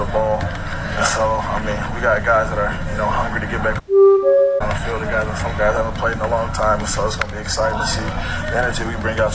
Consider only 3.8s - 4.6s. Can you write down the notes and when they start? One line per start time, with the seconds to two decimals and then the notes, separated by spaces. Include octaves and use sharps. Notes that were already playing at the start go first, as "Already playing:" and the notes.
3.90 G4
4.24 C#5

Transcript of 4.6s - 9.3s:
on the field. The guys, some guys haven't played in a long time, and so it's going to be exciting to see the energy we bring out